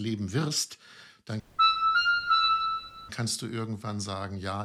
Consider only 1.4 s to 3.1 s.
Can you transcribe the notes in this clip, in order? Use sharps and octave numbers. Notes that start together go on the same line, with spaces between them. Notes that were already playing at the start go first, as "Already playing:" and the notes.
E6
F6
E6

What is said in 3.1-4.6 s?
kannst du irgendwann sagen, ja,